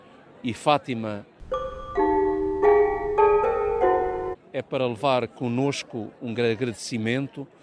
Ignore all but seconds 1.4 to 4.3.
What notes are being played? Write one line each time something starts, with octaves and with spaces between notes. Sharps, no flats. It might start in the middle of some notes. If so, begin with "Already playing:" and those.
C5 D6
D#4 G4 F5
E4 G#4 E5 F5 G5 G#5
G#4 A4 D5 G#5 A5
A#4 C5 E5 G5
E4 F#4 C5 F#5